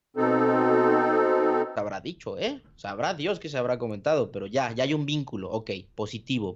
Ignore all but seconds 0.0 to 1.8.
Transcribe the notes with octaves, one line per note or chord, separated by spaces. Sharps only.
B2 C4 D#4 A4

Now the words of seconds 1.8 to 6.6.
habrá dicho, ¿eh? Sabrá Dios que se habrá comentado, pero ya, ya hay un vínculo, ok, positivo,